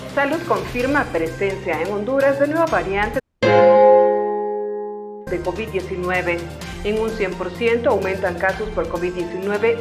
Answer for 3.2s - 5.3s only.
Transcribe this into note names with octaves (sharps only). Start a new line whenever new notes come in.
G#3 F4 C5